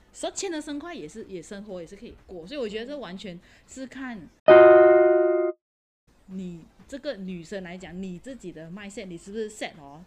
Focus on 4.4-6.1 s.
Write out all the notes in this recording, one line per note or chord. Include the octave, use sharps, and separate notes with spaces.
F4 F#4 D#5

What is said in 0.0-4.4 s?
十千的生块也是也生活也是可以过。所以我觉得这完全是看